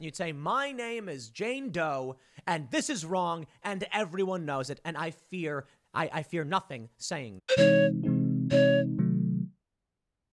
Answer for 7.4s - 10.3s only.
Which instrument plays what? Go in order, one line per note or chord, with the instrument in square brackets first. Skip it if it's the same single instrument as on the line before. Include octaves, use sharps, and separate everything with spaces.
[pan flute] C5
[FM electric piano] C3 E3 G#3 C4 D#4 [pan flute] C#5
[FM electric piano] C3 E3 G#3 C4 D#4
[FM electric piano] C3 E3 G#3 C4 D#4 [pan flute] C#5
[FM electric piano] C3 D#3 F#3 A3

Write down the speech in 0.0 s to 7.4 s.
you'd say, My name is Jane Doe, and this is wrong, and everyone knows it, and I fear, I, I fear nothing saying